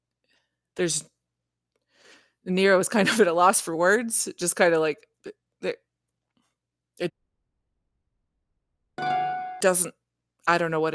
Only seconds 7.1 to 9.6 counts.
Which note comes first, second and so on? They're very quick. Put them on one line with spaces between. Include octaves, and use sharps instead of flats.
F#5 D6 G#5 F5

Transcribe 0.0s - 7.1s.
there's Nero is kind of at a loss for words, just kind of like it